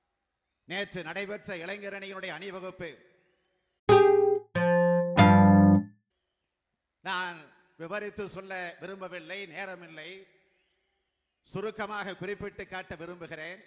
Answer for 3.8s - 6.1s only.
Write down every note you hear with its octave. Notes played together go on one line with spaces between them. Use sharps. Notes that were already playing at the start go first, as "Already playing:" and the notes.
G4 G#4
F3
G2 F3 F5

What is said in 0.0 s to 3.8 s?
நேற்று நடைபெற்ற இளைஞரணியினுடைய அணிவகுப்பு